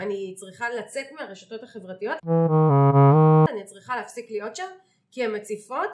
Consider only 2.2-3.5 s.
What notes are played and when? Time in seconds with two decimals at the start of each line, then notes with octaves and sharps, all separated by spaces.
2.25 E3
2.48 D#3
2.70 C#3
2.92 C#3
3.14 D#3